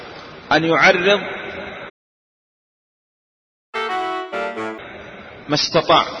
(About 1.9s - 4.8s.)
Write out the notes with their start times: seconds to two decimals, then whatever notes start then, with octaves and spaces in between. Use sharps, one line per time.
3.75 A#3 G4 A4
3.89 E4 F#4
4.33 A#2 G3 D4 A4 F5
4.56 A2